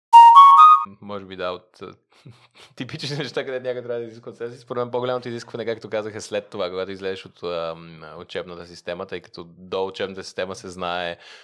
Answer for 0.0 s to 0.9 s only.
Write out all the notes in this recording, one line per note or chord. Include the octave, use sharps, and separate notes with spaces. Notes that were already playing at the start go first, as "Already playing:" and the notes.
A#5
C#6
D#6